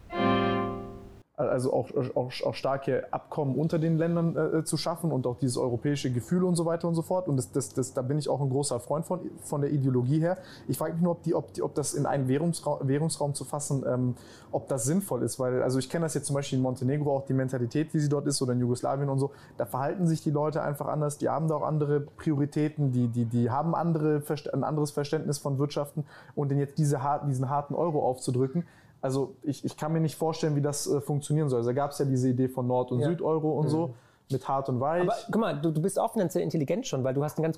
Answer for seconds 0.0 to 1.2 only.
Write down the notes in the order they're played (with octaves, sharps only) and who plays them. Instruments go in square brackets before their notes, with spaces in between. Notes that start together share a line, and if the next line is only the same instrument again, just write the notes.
[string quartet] A2 G3 C4 F4